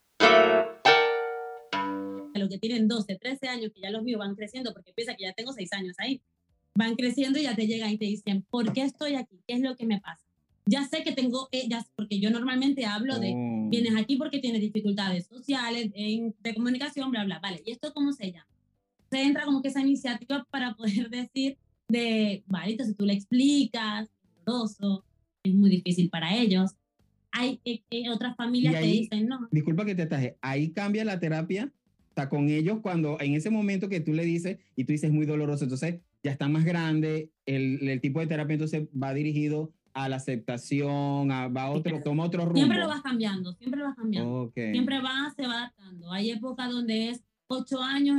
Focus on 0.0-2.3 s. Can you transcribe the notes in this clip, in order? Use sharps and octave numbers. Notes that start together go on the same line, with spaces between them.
A2 F#3 A3 A#3 E5
A#4 D5 F#5 G5 A5
G2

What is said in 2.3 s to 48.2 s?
a los que tienen 12, 13 años, que ya los míos van creciendo, porque piensa que ya tengo 6 años ahí, van creciendo y ya te llegan y te dicen, ¿por qué estoy aquí? ¿Qué es lo que me pasa? Ya sé que tengo, ya- porque yo normalmente hablo de, Oh. vienes aquí porque tienes dificultades sociales, en- de comunicación, bla, bla, vale. ¿Y esto cómo se llama? Entra como que esa iniciativa para poder decir de, vale, entonces tú le explicas, es doloroso, es muy difícil para ellos. Hay eh, eh, otras familias Y que ahí- dicen, no, Disculpa que te ataje. Ahí cambia la terapia. Está con ellos cuando en ese momento que tú le dices y tú dices muy doloroso, entonces ya está más grande, el, el tipo de terapia entonces va dirigido a la aceptación, a, va otro, toma otro rumbo. siempre lo vas cambiando, siempre lo vas cambiando. Ok. Siempre va, se va adaptando. Hay épocas donde es ocho años,